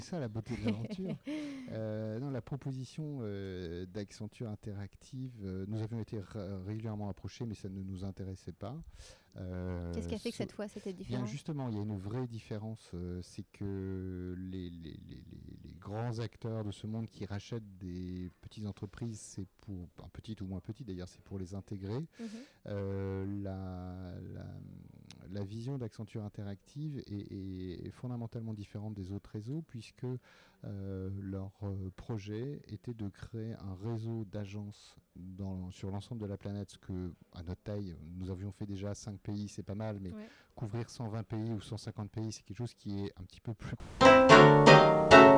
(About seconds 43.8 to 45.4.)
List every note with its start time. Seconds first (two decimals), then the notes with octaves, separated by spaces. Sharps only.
44.01 C4 E4
44.29 D3 A3 D4 F#4 A#4 C#5
44.66 D#3 F#3 G4 D#5 F5
45.11 A2 C#3 A3 F#4 E5 A#5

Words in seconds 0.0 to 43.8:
c'est ça la beauté de l'aventure. Euh, non, la proposition euh, d'Accenture Interactive, euh, nous avions été régulièrement approchés, mais ça ne nous intéressait pas. Qu'est-ce qui a fait que cette fois c'était différent? Bien justement, il y a une vraie différence, c'est que les, les, les, grands acteurs de ce monde qui rachètent des petites entreprises, c'est pour, un petites ou moins petites d'ailleurs, c'est pour les intégrer. Mhm. la, la, la, vision d'Accenture Interactive est, est, fondamentalement différente des autres réseaux puisque leur projet était de créer un réseau d'agences sur l'ensemble de la planète, ce que, à notre taille, nous avions fait déjà 5 pays, c'est pas mal, mais couvrir 120 pays ou 150 pays, c'est quelque chose qui est un petit peu plus